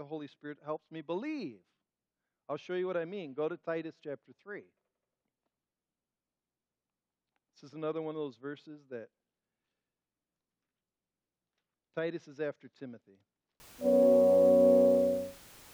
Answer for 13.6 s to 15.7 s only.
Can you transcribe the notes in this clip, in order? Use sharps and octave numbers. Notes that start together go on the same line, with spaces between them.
F#2 B3 C#5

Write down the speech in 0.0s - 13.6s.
the Holy Spirit helps me believe. I'll show you what I mean. Go to Titus chapter 3. This is another one of those verses that Titus is after Timothy.